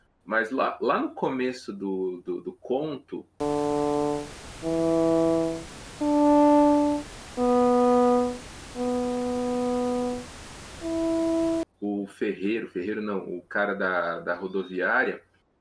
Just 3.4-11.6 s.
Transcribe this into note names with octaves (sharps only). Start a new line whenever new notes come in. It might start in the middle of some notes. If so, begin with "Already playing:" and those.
Already playing: D3
E3
D4
B3
B3
E4